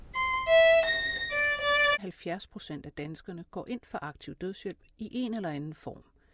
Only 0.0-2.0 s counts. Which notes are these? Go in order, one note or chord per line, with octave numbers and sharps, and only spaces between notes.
C6
E5
A#6
D5
D5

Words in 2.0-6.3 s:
70 procent af danskerne går ind for aktiv dødshjælp i en eller anden form.